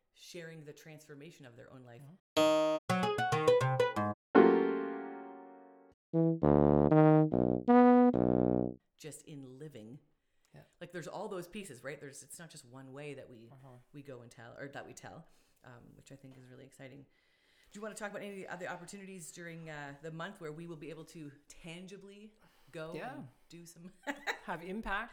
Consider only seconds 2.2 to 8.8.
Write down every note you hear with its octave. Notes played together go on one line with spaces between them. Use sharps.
D#3
F#3
G#4
F#4
D#3
B4
C3
B4
G#2
F#3 A3 A#3 C#4 F4 G4
E3
D2
D#3
B1
B3
B1